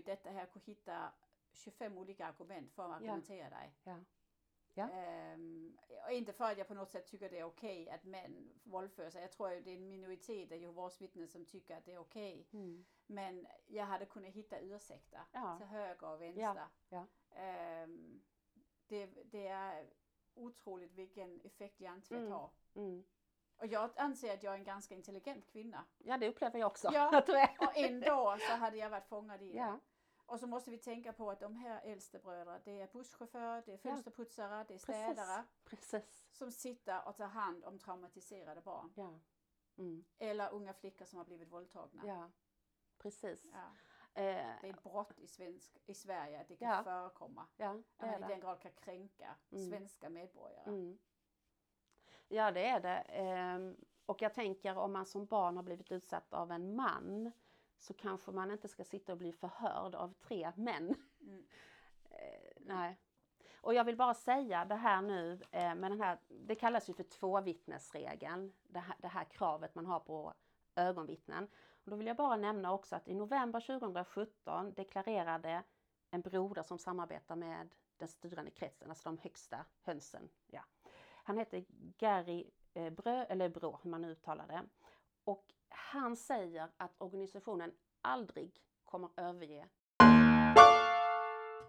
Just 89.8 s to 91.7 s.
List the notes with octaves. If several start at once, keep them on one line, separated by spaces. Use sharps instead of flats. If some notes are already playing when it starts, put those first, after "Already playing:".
D#2 C6 F#6
A4 F5 C#6 D6 F#6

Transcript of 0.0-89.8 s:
detta här kunnat hitta 25 olika argument för att argumentera dig. Ja. Ja. Ehm, och inte för att jag på något sätt tycker det är okej att män våldför sig. Jag tror att det är en minoritet av Jehovas vittnen som tycker att det är okej. Mm. Men jag hade kunnat hitta ursäkter Ja. till höger och vänster. Ja. Ehm, det, det är otroligt vilken effekt hjärntvätt Mm. har. Mm. Och jag anser att jag är en ganska intelligent kvinna. ja, det upplever jag också Ja. att du är. Och ändå så hade jag varit fångad i det. Ja. Och så måste vi tänka på att de här äldste bröderna, det är busschaufförer, det är fönsterputsare, det är Precis. städare Precis. som sitter och tar hand om traumatiserade barn. Ja. Mm. Eller unga flickor som har blivit våldtagna. Ja. Precis. Ja. Eh, Det är ett brott i, svensk, i Sverige att det kan Ja. förekomma. ja, Att det man är i den grad kan kränka Mm. svenska medborgare. Mm. Ja, det är det. Ehm, och jag tänker om man som barn har blivit utsatt av en man så kanske man inte ska sitta och bli förhörd av tre män. Mm. Eh, nej. Och jag vill bara säga det här nu eh, med den här, det kallas ju för tvåvittnesregeln, det här, det här kravet man har på ögonvittnen. Och då vill jag bara nämna också att i november 2017 deklarerade en broder som samarbetar med den styrande kretsen, alltså de högsta hönsen. Ja. Han heter Gary eh, Brö, eller Brå, hur man nu uttalar det. Och han säger att organisationen aldrig kommer överge